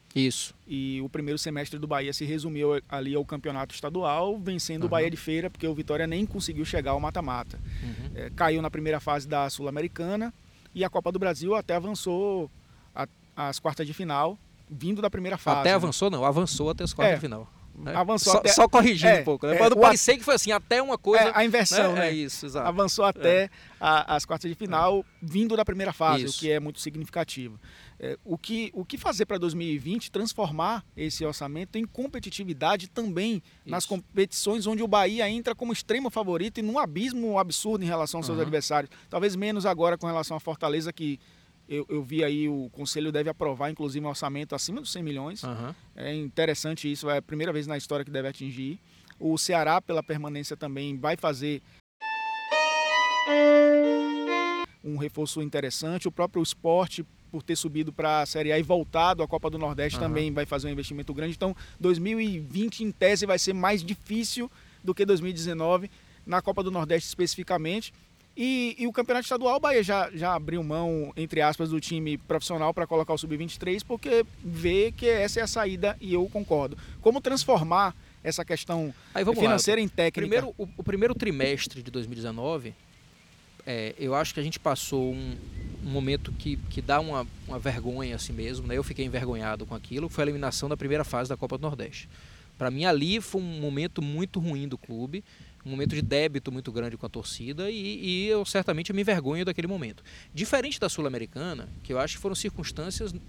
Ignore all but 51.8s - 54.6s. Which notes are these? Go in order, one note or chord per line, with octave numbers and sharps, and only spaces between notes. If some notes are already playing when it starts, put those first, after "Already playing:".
A5
D#5 A#5
B5
D4 D5
A#4
F4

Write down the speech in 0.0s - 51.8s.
Isso. E o primeiro semestre do Bahia se resumiu ali ao campeonato estadual, vencendo uhum. o Bahia de Feira, porque o Vitória nem conseguiu chegar ao mata-mata. Uhum. É, caiu na primeira fase da Sul-Americana e a Copa do Brasil até avançou às quartas de final, vindo da primeira fase. Até né? avançou, não, avançou até as quartas é, de final. Né? Avançou só, até... só corrigindo é, um pouco, né? É, parecer que foi assim, até uma coisa. É, a inversão, né? né? É isso, exato. Avançou até é. a, as quartas de final, vindo da primeira fase, isso. o que é muito significativo. É, o, que, o que fazer para 2020? Transformar esse orçamento em competitividade também isso. nas competições onde o Bahia entra como extremo favorito e num abismo absurdo em relação aos seus uhum. adversários. Talvez menos agora com relação à Fortaleza, que eu, eu, vi aí o Conselho deve aprovar, inclusive, um orçamento acima dos 100 milhões. Uhum. É interessante isso, é a primeira vez na história que deve atingir. O Ceará, pela permanência, também vai fazer